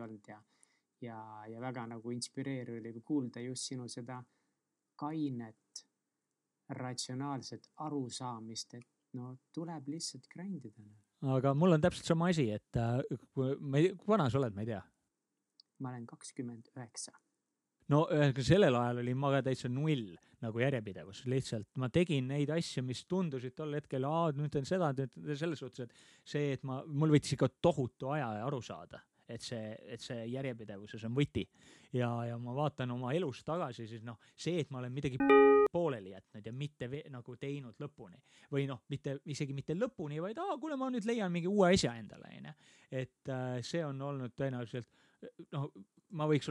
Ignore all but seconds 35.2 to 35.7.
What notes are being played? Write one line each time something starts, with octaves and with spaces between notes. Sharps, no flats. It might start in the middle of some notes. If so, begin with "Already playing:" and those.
Already playing: C#4
G#4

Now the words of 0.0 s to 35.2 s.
olnud ja, ja, ja väga nagu inspireeriv oli kuulda just sinu seda kainet, ratsionaalset arusaamist, et no tuleb lihtsalt grind ida. aga mul on täpselt sama asi, et äh, ma ei, kui vana sa oled, ma ei tea? Ma olen kakskümmend üheksa no ühesõnaga sellel ajal olin ma ka täitsa null nagu järjepidevus, lihtsalt ma tegin neid asju, mis tundusid tol hetkel, nüüd teen seda, selles suhtes, et see, et ma, mul võttis ikka tohutu aja aru saada et see, et see järjepidevuses on võti. ja, ja ma vaatan oma elust tagasi, siis noh, see, et ma olen midagi